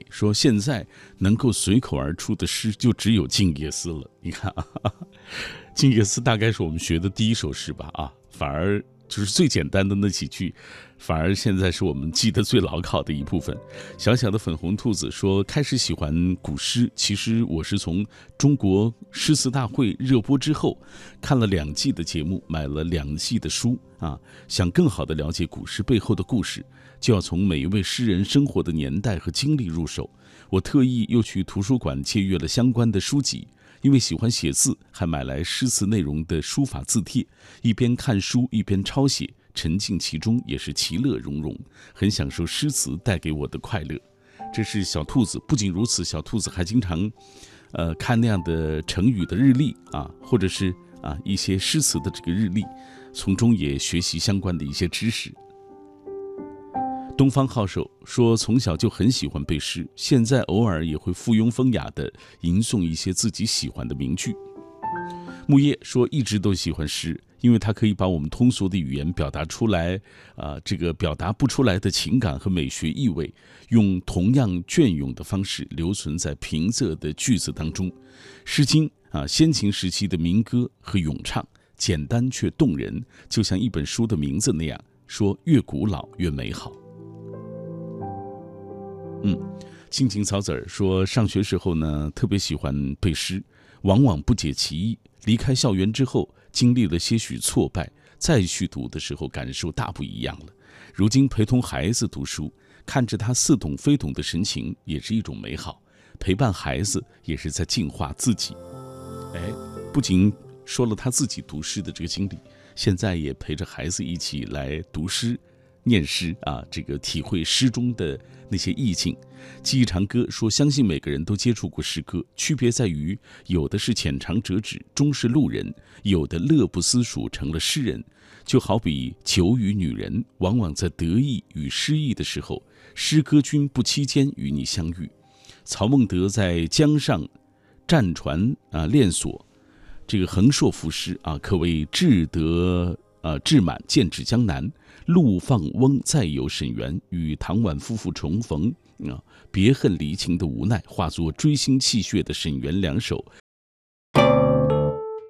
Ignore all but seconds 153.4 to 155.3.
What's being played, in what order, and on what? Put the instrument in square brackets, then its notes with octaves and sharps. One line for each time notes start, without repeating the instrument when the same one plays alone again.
[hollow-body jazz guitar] D2 D5 [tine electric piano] B2 C4 C#5
[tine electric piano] A4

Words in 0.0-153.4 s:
说现在能够随口而出的诗就只有《静夜思》了。你看，《静夜思》大概是我们学的第一首诗吧？啊，反而。就是最简单的那几句，反而现在是我们记得最牢靠的一部分。小小的粉红兔子说：“开始喜欢古诗，其实我是从中国诗词大会热播之后，看了两季的节目，买了两季的书啊，想更好的了解古诗背后的故事，就要从每一位诗人生活的年代和经历入手。我特意又去图书馆借阅了相关的书籍。”因为喜欢写字，还买来诗词内容的书法字帖，一边看书一边抄写，沉浸其中，也是其乐融融，很享受诗词带给我的快乐。这是小兔子。不仅如此，小兔子还经常，呃，看那样的成语的日历啊，或者是啊一些诗词的这个日历，从中也学习相关的一些知识。东方好手说，从小就很喜欢背诗，现在偶尔也会附庸风雅的吟诵一些自己喜欢的名句。木叶说，一直都喜欢诗，因为它可以把我们通俗的语言表达出来，啊，这个表达不出来的情感和美学意味，用同样隽永的方式留存在平仄的句子当中。《诗经》啊，先秦时期的民歌和咏唱，简单却动人，就像一本书的名字那样，说越古老越美好。嗯，青青草籽儿说，上学时候呢，特别喜欢背诗，往往不解其意。离开校园之后，经历了些许挫败，再去读的时候，感受大不一样了。如今陪同孩子读书，看着他似懂非懂的神情，也是一种美好。陪伴孩子，也是在净化自己。哎，不仅说了他自己读诗的这个经历，现在也陪着孩子一起来读诗。念诗啊，这个体会诗中的那些意境。记忆长歌说，相信每个人都接触过诗歌，区别在于，有的是浅尝辄止，终是路人；有的乐不思蜀，成了诗人。就好比酒与女人，往往在得意与失意的时候，诗歌君不期间与你相遇。曹孟德在江上战船啊练索，这个横槊赋诗啊，可谓志得。呃，志满剑指江南，陆放翁再游沈园，与唐婉夫妇重逢啊，别恨离情的无奈，化作锥心泣血的沈园两首